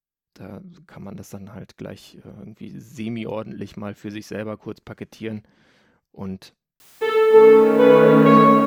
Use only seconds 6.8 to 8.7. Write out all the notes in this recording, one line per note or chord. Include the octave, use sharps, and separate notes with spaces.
A4
D#3 A3 C#4 A4
B4
C#5